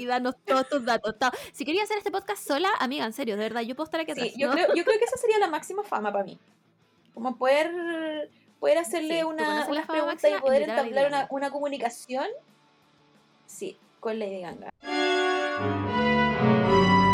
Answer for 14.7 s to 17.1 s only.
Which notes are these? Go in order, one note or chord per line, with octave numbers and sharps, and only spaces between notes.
D4 F#4 F5 G#6
G2 C#3
D2 B4 F5 B5
A2 C3 F#3 G#3 A#3
G1 F#2 G3 B5